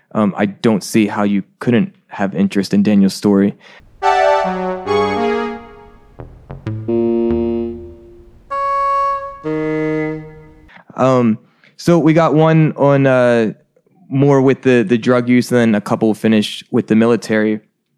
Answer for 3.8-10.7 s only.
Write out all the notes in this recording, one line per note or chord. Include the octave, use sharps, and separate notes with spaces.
G4 D5 E5 F#5 A5
F#3
G2 G#4 C#6
A#3 G#4
E1
F#1
A2
A#2
E2
C#5
D#3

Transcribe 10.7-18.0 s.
Um, so we got one on uh, more with the the drug use, and then a couple finished with the military.